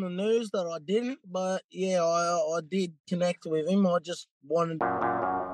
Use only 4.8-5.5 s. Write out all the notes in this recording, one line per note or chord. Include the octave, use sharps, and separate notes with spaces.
F#2 A#2
F#2 A#2
F#2